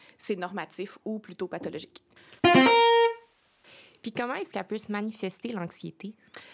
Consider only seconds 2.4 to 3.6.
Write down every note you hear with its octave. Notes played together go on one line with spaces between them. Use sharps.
F4
C4
A#4